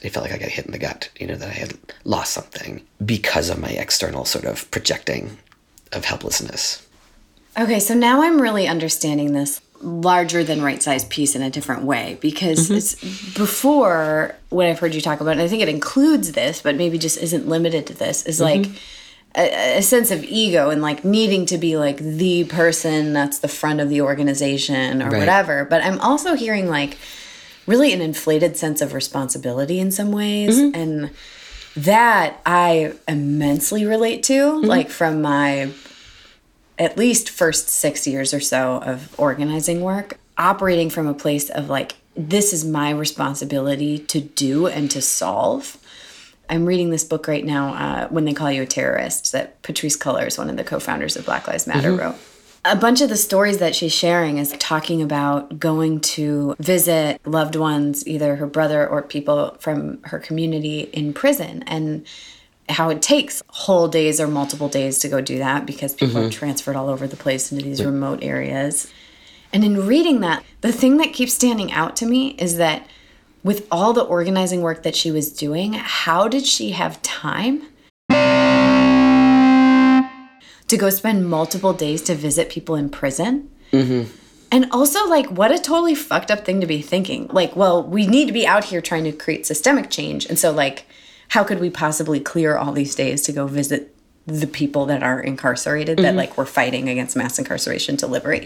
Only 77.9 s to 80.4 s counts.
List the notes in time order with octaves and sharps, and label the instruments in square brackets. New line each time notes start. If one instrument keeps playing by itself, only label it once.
[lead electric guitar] C4 D5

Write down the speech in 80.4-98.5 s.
to go spend multiple days to visit people in prison? Mm-hmm. And also, like, what a totally fucked up thing to be thinking. Like, well, we need to be out here trying to create systemic change. And so, like, how could we possibly clear all these days to go visit the people that are incarcerated that, mm-hmm. like, we're fighting against mass incarceration to liberate?